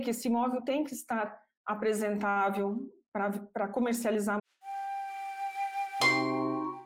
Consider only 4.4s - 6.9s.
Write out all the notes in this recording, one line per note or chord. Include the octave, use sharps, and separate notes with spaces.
G5
C3 D#4 F#4 C6